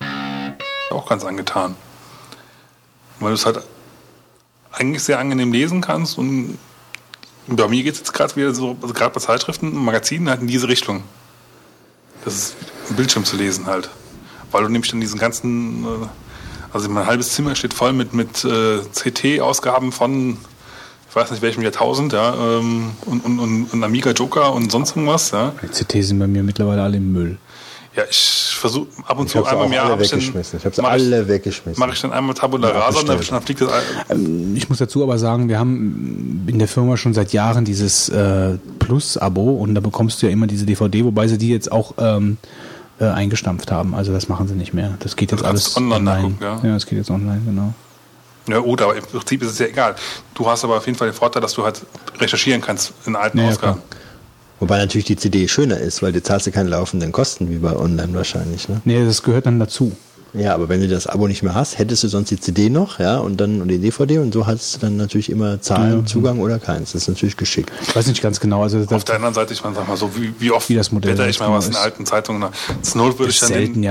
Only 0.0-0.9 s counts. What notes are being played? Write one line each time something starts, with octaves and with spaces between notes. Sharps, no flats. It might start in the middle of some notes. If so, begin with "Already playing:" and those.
C#2
C#5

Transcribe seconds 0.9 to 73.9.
auch ganz angetan. Weil du es halt eigentlich sehr angenehm lesen kannst. Und bei mir geht es jetzt gerade wieder so, also gerade bei Zeitschriften, Magazinen halt in diese Richtung. Das ist Bildschirm zu lesen halt. Weil du nämlich dann diesen ganzen, äh, also mein halbes Zimmer steht voll mit, mit äh, CT-Ausgaben von, ich weiß nicht welchem Jahrtausend, ja, ähm, und, und, und, und Amiga Joker und sonst irgendwas, ja. Die CT sind bei mir mittlerweile alle im Müll. Ja, ich versuche ab und Ich zu einmal im Jahr alle ich weggeschmissen. Ich habe sie alle weggeschmissen. Mache ich dann einmal Tabula Ja, Rasa und dann, fliegt das ein- Ich muss dazu aber sagen, wir haben in der Firma schon seit Jahren dieses äh, Plus-Abo und da bekommst du ja immer diese DVD, wobei sie die jetzt auch ähm, äh, eingestampft haben. Also das machen sie nicht mehr. Das geht jetzt alles online online. ja. ja, das geht jetzt online, genau. Ja gut, aber im Prinzip ist es ja egal. Du hast aber auf jeden Fall den Vorteil, dass du halt recherchieren kannst in alten Ja, ja, Ausgaben. Wobei natürlich die CD schöner ist, weil du zahlst ja keine laufenden Kosten wie bei online wahrscheinlich. Ne? Nee, das gehört dann dazu. Ja, aber wenn du das Abo nicht mehr hast, hättest du sonst die CD noch, ja, und dann und die DVD und so hast du dann natürlich immer Zahlen, Ja. Zugang oder keins. Das ist natürlich geschickt. Ich weiß nicht ganz genau. Also das, Auf der anderen Seite, ich meine, sag mal so, wie, wie oft Wie das Modell blätter ich mal was in alten Zeitungen. Zur Not würde ich Ist dann selten, den, ja.